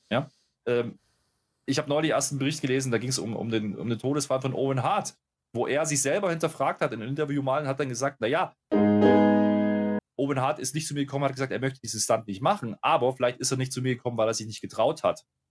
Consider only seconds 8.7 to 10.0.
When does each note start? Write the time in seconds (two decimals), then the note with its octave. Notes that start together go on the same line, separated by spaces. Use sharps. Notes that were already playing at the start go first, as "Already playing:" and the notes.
8.72 G#2 G#3 D#4
9.01 G#3 B3 D#4 G#4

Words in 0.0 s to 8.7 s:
Ja? Ähm, ich habe neulich erst einen Bericht gelesen, da ging es um, um, den, um den Todesfall von Owen Hart wo er sich selber hinterfragt hat in einem Interview mal hat dann gesagt, naja,